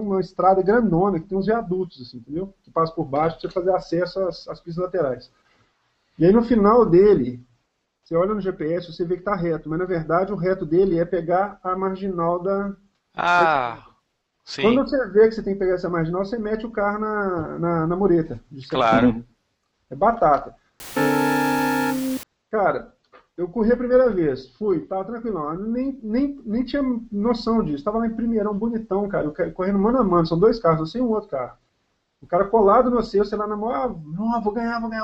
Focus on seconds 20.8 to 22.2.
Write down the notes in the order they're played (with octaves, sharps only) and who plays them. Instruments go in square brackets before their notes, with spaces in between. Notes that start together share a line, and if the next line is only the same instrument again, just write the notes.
[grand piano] D3 A4 [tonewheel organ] C4 [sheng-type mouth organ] A#4 G#5 A5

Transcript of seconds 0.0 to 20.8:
uma estrada grandona que tem uns viadutos, assim, entendeu? Que passa por baixo pra você fazer acesso às, às pistas laterais. E aí no final dele, você olha no GPS, você vê que tá reto, mas na verdade o reto dele é pegar a marginal da. Ah! Sim. Quando você vê que você tem que pegar essa marginal, você mete o carro na, na, na mureta. Claro. É batata.